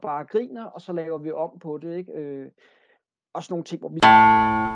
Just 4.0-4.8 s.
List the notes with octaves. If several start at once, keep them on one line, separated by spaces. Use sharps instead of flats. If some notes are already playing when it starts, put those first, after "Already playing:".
A2